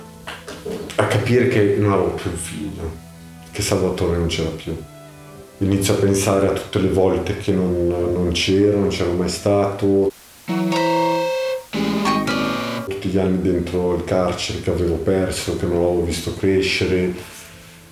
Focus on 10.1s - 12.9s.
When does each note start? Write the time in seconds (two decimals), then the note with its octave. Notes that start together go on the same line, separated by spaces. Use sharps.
10.49 E3 F#3
10.72 C5 C#5 A#5 B5
11.74 A1 G3 G#3
12.05 G#1 D#5 G5 C#6
12.27 A#2 C#4 B4 D5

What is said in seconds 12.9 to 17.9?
tutti gli anni dentro il carcere che avevo perso, che non l'avevo visto crescere.